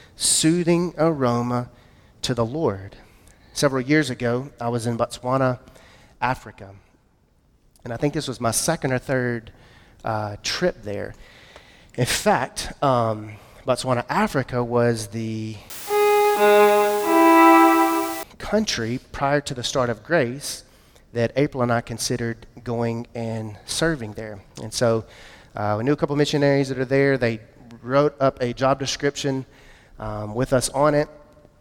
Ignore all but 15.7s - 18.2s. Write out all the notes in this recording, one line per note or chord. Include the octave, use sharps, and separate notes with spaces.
G#4
G#3
E4 G4